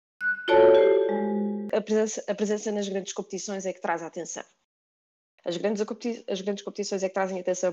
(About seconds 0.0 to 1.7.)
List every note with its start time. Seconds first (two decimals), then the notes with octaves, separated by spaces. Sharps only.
0.21 F#6
0.48 F4 F#4 A4 C#5 D5 A5
0.75 G4 C5
1.09 G#3